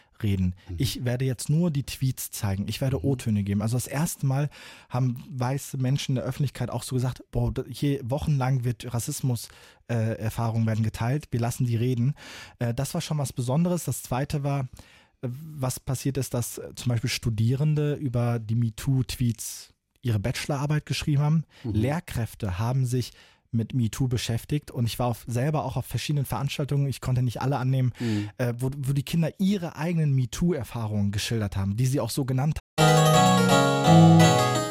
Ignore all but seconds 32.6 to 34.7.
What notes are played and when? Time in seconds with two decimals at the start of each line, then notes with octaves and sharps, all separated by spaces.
32.78 D#3 G#3 B3 D#4 A#4
32.88 B4
32.97 C#5
33.06 D#5
33.14 B2 F#3 C#4 C#5
33.26 C#5
33.38 A#4
33.49 C#3 G#3 C#4 A#4
33.84 G#2 E3 B3
34.20 B2 G#3 C#4 B4
34.39 G#4
34.55 D#4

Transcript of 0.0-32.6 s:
reden. Mhm. Ich werde jetzt nur die Tweets zeigen. Ich werde mhm. O-Töne geben. Also das erste Mal haben weiße Menschen in der Öffentlichkeit auch so gesagt, boah, hier wochenlang wird Rassismus äh, Erfahrungen werden geteilt. Wir lassen die reden. Äh, das war schon was Besonderes. Das zweite war, äh, was passiert ist, dass äh, zum Beispiel Studierende über die MeToo-Tweets ihre Bachelorarbeit geschrieben haben. Mhm. Lehrkräfte haben sich mit MeToo beschäftigt und ich war auf, selber auch auf verschiedenen Veranstaltungen, ich konnte nicht alle annehmen, mhm. äh, wo, wo die Kinder ihre eigenen MeToo-Erfahrungen geschildert haben, die sie auch so genannt